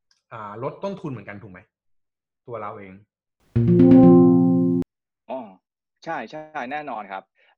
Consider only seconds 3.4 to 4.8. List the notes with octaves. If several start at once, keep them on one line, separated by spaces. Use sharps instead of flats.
A#2
F3
C4
C4
F3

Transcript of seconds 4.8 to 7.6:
อ๋อใช่ใช่แน่นอนครับ